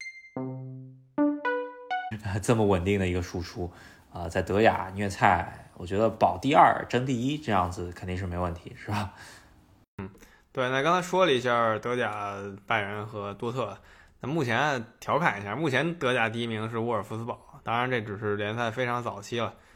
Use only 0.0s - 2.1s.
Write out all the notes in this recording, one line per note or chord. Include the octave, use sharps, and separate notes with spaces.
C7
C3
D4
B4
F#5